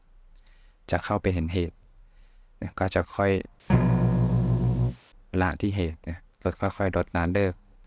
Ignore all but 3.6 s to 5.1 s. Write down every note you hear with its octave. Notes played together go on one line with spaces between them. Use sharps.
A#1 B2 F3 F#3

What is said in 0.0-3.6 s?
ๆ จะเข้าไปเห็นเหตุก็จะค่อย